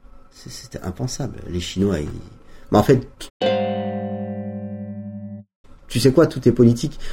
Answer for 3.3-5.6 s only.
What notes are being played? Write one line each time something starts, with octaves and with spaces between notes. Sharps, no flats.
G#2 G3 C5 F5 F#5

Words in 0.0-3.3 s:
C'était impensable. Les Chinois, ils... mais en fait,